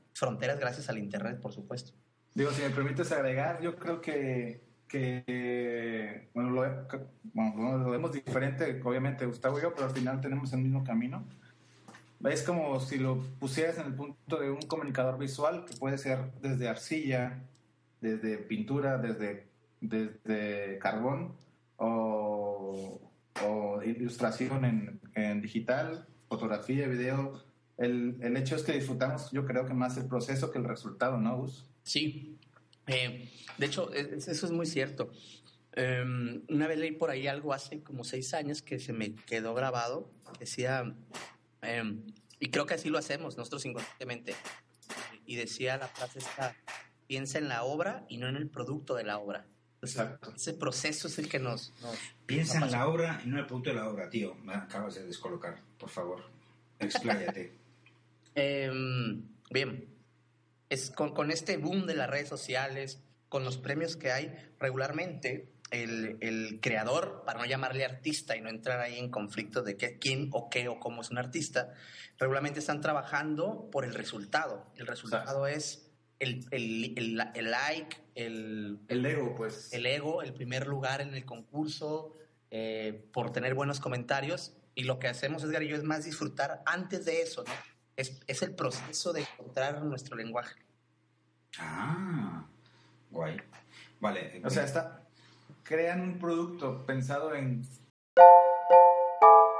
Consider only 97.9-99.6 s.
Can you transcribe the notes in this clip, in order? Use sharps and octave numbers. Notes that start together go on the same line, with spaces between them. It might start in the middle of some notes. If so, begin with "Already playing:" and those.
C5 F5 A5
C5 F5 A5
A4 E5 G#5 B5 D6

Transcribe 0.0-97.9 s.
fronteras gracias al Internet, por supuesto. Digo, si me permites agregar, yo creo que que, bueno, lo, vemos diferente, obviamente Gustavo y yo, pero al final tenemos el mismo camino. Es como si lo pusieras en el punto de un comunicador visual, que puede ser desde arcilla, desde pintura, desde, desde carbón o, o ilustración en, en, digital, fotografía, video. El, el, hecho es que disfrutamos, yo creo que más el proceso que el resultado, ¿no, Gus? Sí. Eh, de hecho, eso es muy cierto. Eh, una vez leí por ahí algo hace como seis años que se me quedó grabado. Decía, eh, y creo que así lo hacemos nosotros inconscientemente. Y decía la frase esta, piensa en la obra y no en el producto de la obra. Exacto. Ese proceso es el que nos... nos piensa nos en la obra y no en el producto de la obra, tío. Me acabas de descolocar, por favor. Expláyate. bien, es con, con, este boom de las redes sociales, con los premios que hay, regularmente el, el, creador, para no llamarle artista y no entrar ahí en conflicto de qué, quién o qué o cómo es un artista, regularmente están trabajando por el resultado. El resultado es el, el, el, el like, el, el ego, pues. El ego, el primer lugar en el concurso, eh, por tener buenos comentarios. Y lo que hacemos, Edgar y yo, es más disfrutar antes de eso, ¿no? Es, es el proceso de encontrar nuestro lenguaje. Ah, guay. Vale. O sea, está, crean un producto pensado en